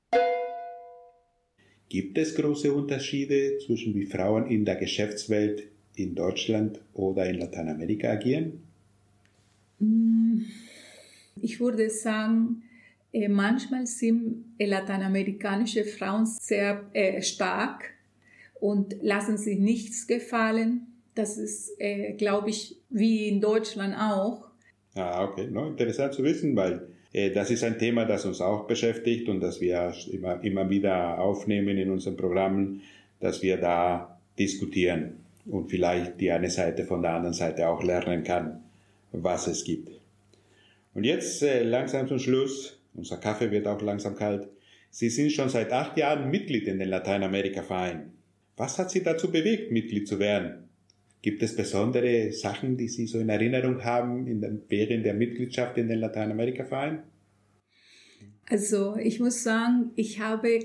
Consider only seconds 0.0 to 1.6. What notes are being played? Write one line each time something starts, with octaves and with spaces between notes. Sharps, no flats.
B4 F5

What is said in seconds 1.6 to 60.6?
Gibt es große Unterschiede zwischen wie Frauen in der Geschäftswelt in Deutschland oder in Lateinamerika agieren? Ich würde sagen, äh, manchmal sind äh, lateinamerikanische Frauen sehr äh, stark und lassen sich nichts gefallen. Das ist, glaube ich, wie in Deutschland auch. Ah, okay. No, interessant zu wissen, weil das ist ein Thema, das uns auch beschäftigt und das wir immer, immer wieder aufnehmen in unseren Programmen, dass wir da diskutieren und vielleicht die eine Seite von der anderen Seite auch lernen kann, was es gibt. Und jetzt äh, langsam zum Schluss, unser Kaffee wird auch langsam kalt. Sie sind schon seit acht Jahren Mitglied in den Lateinamerika-Verein. Was hat Sie dazu bewegt, Mitglied zu werden? Gibt es besondere Sachen, die Sie so in Erinnerung haben in den, während der Mitgliedschaft in den Lateinamerika-Verein? Also ich muss sagen, ich habe